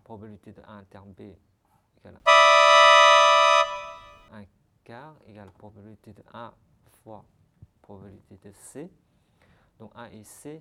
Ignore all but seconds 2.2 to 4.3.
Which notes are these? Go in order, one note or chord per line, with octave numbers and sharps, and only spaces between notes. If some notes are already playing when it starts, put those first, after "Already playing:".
D5 E5 B5 D#6